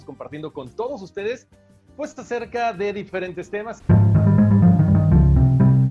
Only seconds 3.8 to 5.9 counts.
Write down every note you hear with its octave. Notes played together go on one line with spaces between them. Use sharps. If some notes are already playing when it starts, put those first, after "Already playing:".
G#2 F3
G#2 D#3
G3
G#2 G#3
G3
G2 F3
D#3
G2
D#3
C#2 F3
C3
C3 G3